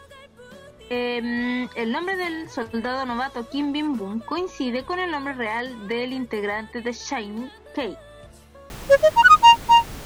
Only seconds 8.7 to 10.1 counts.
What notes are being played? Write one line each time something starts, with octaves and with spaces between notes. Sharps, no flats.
C#5
D#5
A#5
F#6
D#6
A#5
A#5